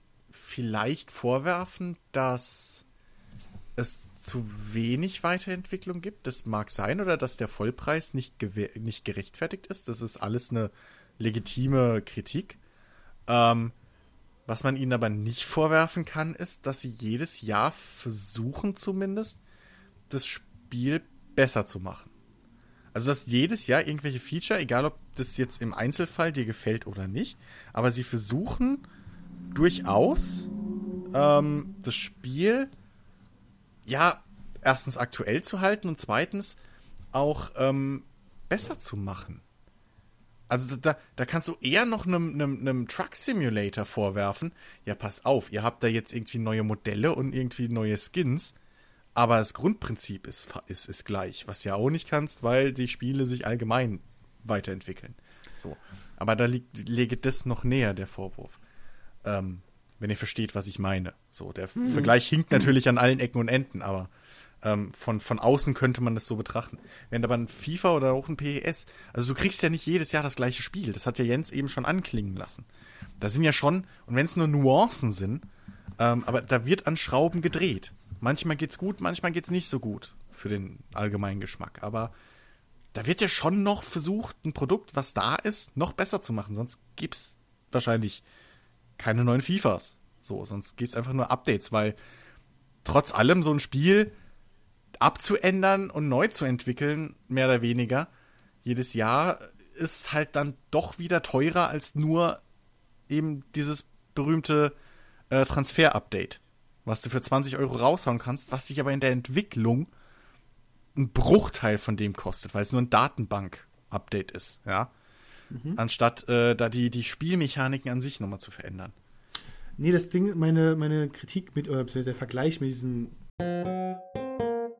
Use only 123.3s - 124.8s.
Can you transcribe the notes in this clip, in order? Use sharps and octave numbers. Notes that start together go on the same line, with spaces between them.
F3
F#3
C4
A#3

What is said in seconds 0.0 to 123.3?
vielleicht vorwerfen, dass es zu wenig Weiterentwicklung gibt. Das mag sein oder dass der Vollpreis nicht, nicht gerechtfertigt ist. Das ist alles eine legitime Kritik. Ähm, was man ihnen aber nicht vorwerfen kann, ist, dass sie jedes Jahr versuchen zumindest, das Spiel besser zu machen. Also, dass jedes Jahr irgendwelche Feature, egal ob das jetzt im Einzelfall dir gefällt oder nicht, aber sie versuchen durchaus ähm, das Spiel ja erstens aktuell zu halten und zweitens auch ähm, besser zu machen. Also da, da kannst du eher noch einem, einem, einem Truck Simulator vorwerfen. Ja, pass auf, ihr habt da jetzt irgendwie neue Modelle und irgendwie neue Skins, aber das Grundprinzip ist, ist, ist gleich, was ja auch nicht kannst, weil die Spiele sich allgemein weiterentwickeln. So. Aber da liegt, liegt das noch näher, der Vorwurf. Ähm, wenn ihr versteht, was ich meine. So, der Vergleich hinkt natürlich an allen Ecken und Enden, aber ähm, von, von außen könnte man das so betrachten. Während aber ein FIFA oder auch ein PES, also du kriegst ja nicht jedes Jahr das gleiche Spiel. Das hat ja Jens eben schon anklingen lassen. Da sind ja schon, und wenn es nur Nuancen sind, ähm, aber da wird an Schrauben gedreht. Manchmal geht's gut, manchmal geht's nicht so gut für den allgemeinen Geschmack. Aber da wird ja schon noch versucht, ein Produkt, was da ist, noch besser zu machen. Sonst gibt's wahrscheinlich keine neuen FIFAs. So, sonst gibt's einfach nur Updates, weil trotz allem so ein Spiel abzuändern und neu zu entwickeln, mehr oder weniger, jedes Jahr ist halt dann doch wieder teurer als nur eben dieses berühmte äh, Transfer-Update, was du für 20 Euro raushauen kannst, was sich aber in der Entwicklung ein Bruchteil von dem kostet, weil es nur ein Datenbank-Update ist, ja. Anstatt äh, da die, die Spielmechaniken an sich nochmal zu verändern. Nee, das Ding, meine, meine Kritik mit, oder der Vergleich mit diesen